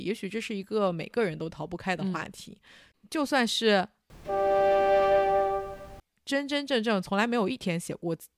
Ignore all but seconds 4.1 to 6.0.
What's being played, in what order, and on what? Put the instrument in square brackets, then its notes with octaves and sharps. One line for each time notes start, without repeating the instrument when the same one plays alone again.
[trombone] G4 [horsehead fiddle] D5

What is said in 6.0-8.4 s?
真真正正从来没有一天写过。